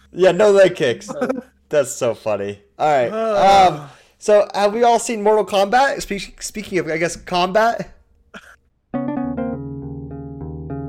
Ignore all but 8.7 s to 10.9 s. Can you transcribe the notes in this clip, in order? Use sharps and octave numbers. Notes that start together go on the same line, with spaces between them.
C#3 B3 C#4
D4
B3 C#4
D#2
A#3 C4
C#3
D#2
C#3
D#2
C#3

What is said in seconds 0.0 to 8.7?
Yeah, no leg kicks. That's so funny. All right. Um, so have we all seen Mortal Kombat? Speak, speaking of, I guess combat.